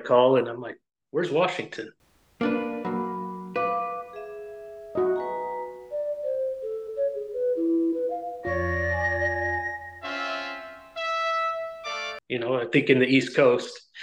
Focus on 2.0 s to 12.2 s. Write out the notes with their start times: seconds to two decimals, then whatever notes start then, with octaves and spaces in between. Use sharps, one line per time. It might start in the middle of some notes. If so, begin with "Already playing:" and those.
2.41 A#3 D4 B4
2.85 F#3 A#3 B5
3.56 B4 F5 D6
4.13 G#4 E5
4.95 F#4 D#5
5.16 B4 G#5 A#5
5.91 D5
6.24 C5
6.63 A4
6.97 C#5
7.15 G#4
7.33 B4
7.57 E4
7.94 B4
8.10 F5
8.45 F2 F4 C#5 D5 A#6
8.92 G#5
10.03 C4 C#4 F4 E5
10.96 E5
11.84 A3 A4 D5 F5 D6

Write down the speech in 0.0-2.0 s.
call and I'm like, where's Washington?